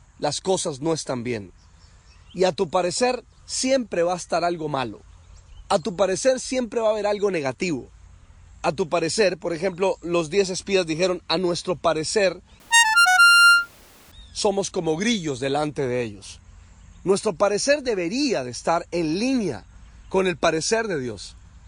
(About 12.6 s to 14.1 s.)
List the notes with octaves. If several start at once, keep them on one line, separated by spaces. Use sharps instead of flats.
A#5
A5
F6
F#5
F6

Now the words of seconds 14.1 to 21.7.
somos como grillos delante de ellos. Nuestro parecer debería de estar en línea con el parecer de Dios,